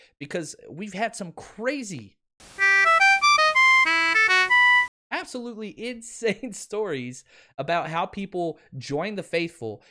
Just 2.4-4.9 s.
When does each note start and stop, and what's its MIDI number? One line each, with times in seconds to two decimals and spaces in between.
2.60 2.81 67
2.86 2.96 76
3.00 3.15 79
3.22 3.34 86
3.38 3.50 75
3.55 3.84 84
3.86 4.13 64
4.14 4.28 69
4.29 4.44 66
4.50 4.81 83